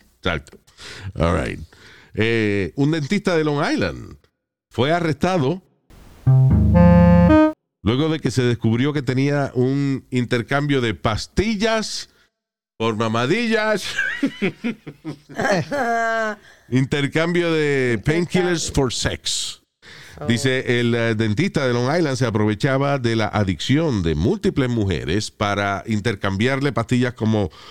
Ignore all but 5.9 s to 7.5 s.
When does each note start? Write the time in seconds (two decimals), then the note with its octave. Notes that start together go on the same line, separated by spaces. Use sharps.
6.27 C3
6.50 D#2 G#2
6.75 F3
7.29 D#4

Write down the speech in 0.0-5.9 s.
Exacto. All right. Eh, un dentista de Long Island fue arrestado